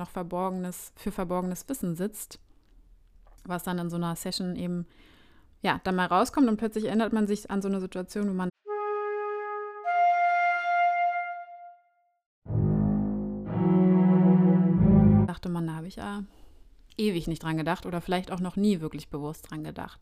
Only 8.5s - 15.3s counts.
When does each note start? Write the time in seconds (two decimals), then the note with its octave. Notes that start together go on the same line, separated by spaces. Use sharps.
8.66 G#4
9.85 F5
12.46 G#1
13.48 E3 F#3
14.77 G#1 F#2 G3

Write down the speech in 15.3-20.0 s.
dachte, man, da habe ich ja ewig nicht dran gedacht oder vielleicht auch noch nie wirklich bewusst dran gedacht.